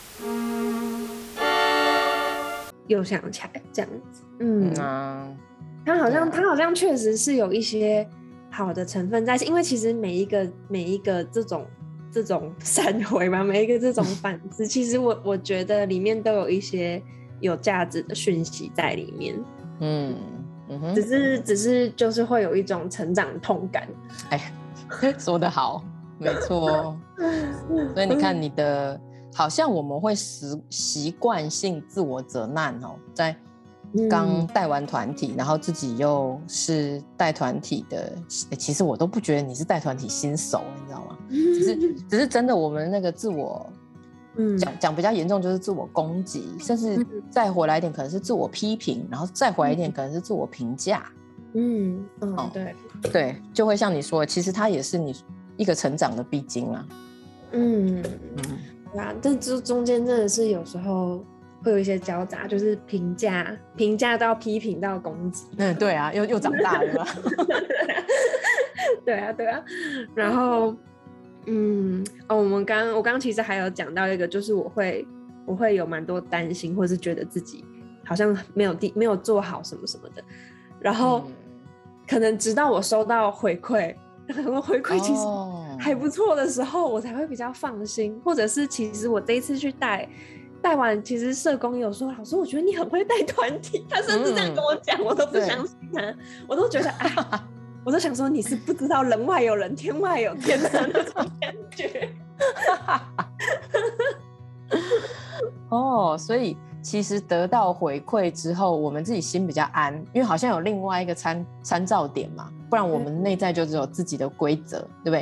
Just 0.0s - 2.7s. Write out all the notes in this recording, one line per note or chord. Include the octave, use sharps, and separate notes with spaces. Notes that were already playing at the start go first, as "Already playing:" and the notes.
A#3 G#4
D4 F#4 A4 D5 F5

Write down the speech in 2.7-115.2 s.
又想起来这样子，嗯。啊，他好像他好像确实是有一些好的成分在，因为其实每一个每一个这种这种闪回吧，每一个这种 反思，其实我我觉得里面都有一些有价值的讯息在里面，嗯嗯哼，只是只是就是会有一种成长痛感，哎，说得好，没错，所以你看你的。好像我们会习习惯性自我责难哦，在刚带完团体，嗯、然后自己又是带团体的，其实我都不觉得你是带团体新手，你知道吗？只是只是真的，我们那个自我，嗯，讲讲比较严重就是自我攻击，甚至再回来一点可能是自我批评，然后再回来一点可能是自我评价，嗯嗯，对。对，就会像你说，其实它也是你一个成长的必经啊，嗯。嗯。啊，但这中间真的是有时候会有一些交杂，就是评价、评价到批评到攻击。嗯，对啊，又又长大了。对啊，对啊。然后，嗯，哦，我们刚我刚刚其实还有讲到一个，就是我会我会有蛮多担心，或是觉得自己好像没有地没有做好什么什么的，然后、嗯、可能直到我收到回馈，然后回馈其实还不错的时候，哦、我才会比较放心，或者是其实我这一次去带。带完，其实社工有说：“老师，我觉得你很会带团体。”他甚至这样跟我讲，嗯、我都不相信他，我都觉得啊，我都想说你是不知道人外有人，天外有天的那种感觉。哦，所以其实得到回馈之后，我们自己心比较安，因为好像有另外一个参参照点嘛，不然我们内在就只有自己的规则，对不对？